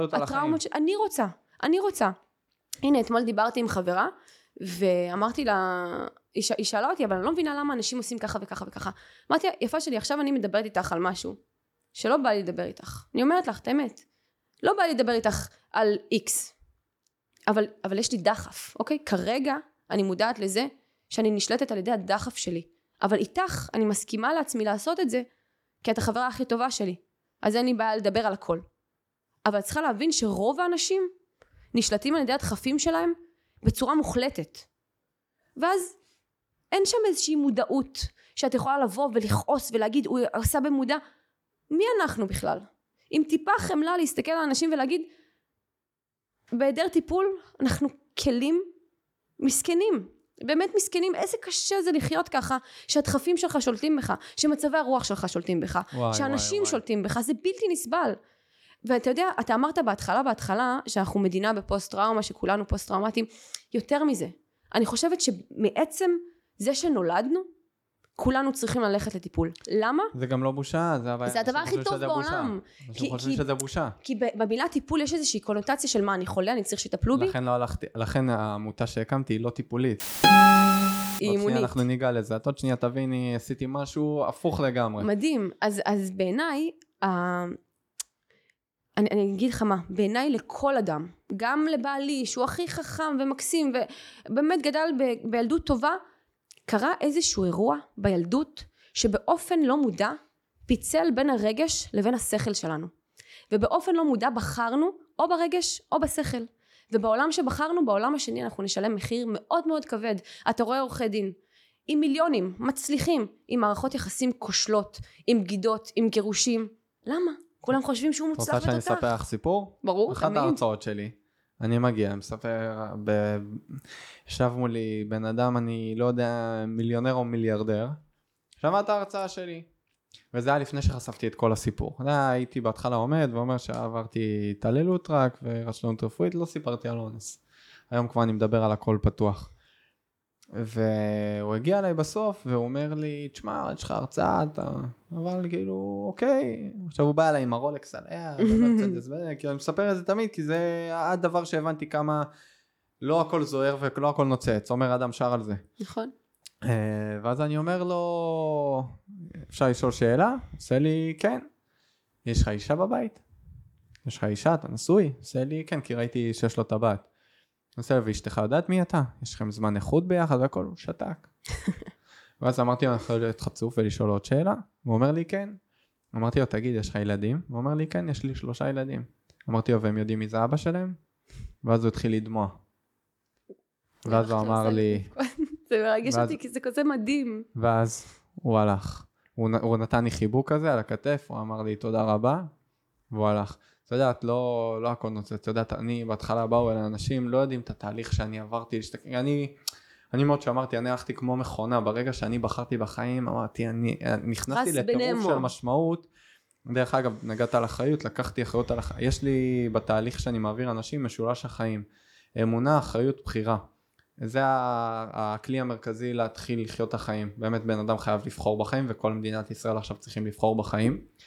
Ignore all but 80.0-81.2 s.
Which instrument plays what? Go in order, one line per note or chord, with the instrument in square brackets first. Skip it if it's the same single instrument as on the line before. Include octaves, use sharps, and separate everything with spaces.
[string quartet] G3 E6 [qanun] G#5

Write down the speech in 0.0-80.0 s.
הטראומות שלי, אני רוצה, אני רוצה. הנה, אתמול דיברתי עם חברה, ואמרתי לה, היא, ש... היא שאלה אותי, אבל אני לא מבינה למה אנשים עושים ככה וככה וככה. אמרתי יפה שלי, עכשיו אני מדברת איתך על משהו, שלא בא לי לדבר איתך. אני אומרת לך את האמת. לא בא לי לדבר איתך על איקס, אבל, אבל יש לי דחף, אוקיי? כרגע אני מודעת לזה שאני נשלטת על ידי הדחף שלי. אבל איתך אני מסכימה לעצמי לעשות את זה, כי את החברה הכי טובה שלי. אז אין לי בעיה לדבר על הכל. אבל את צריכה להבין שרוב האנשים נשלטים על ידי הדחפים שלהם בצורה מוחלטת. ואז אין שם איזושהי מודעות שאת יכולה לבוא ולכעוס ולהגיד הוא עשה במודע. מי אנחנו בכלל? עם טיפה חמלה להסתכל על אנשים ולהגיד בהיעדר טיפול אנחנו כלים מסכנים. באמת מסכנים, איזה קשה זה לחיות ככה, שהדחפים שלך שולטים בך, שמצבי הרוח שלך שולטים בך, וואי, שאנשים וואי, וואי. שולטים בך, זה בלתי נסבל. ואתה יודע, אתה אמרת בהתחלה, בהתחלה, שאנחנו מדינה בפוסט טראומה, שכולנו פוסט טראומטיים, יותר מזה. אני חושבת שמעצם זה שנולדנו, כולנו צריכים ללכת לטיפול. למה? זה גם לא בושה, זה הבעיה. זה הדבר הכי טוב. בעולם. אנשים חושבים שזה בושה. כי במילה טיפול יש איזושהי קונוטציה של מה, אני חולה, אני צריך שיטפלו בי? לכן לא הלכתי, לכן העמותה שהקמתי היא לא טיפולית.